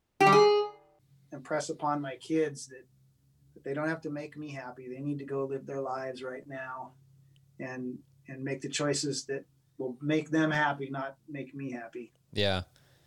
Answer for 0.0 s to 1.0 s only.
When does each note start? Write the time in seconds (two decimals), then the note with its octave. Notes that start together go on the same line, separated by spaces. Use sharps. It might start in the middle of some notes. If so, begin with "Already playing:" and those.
0.20 G4
0.26 G3
0.33 G#4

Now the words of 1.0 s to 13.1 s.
impress upon my kids that they don't have to make me happy they need to go live their lives right now and and make the choices that will make them happy not make me happy Yeah.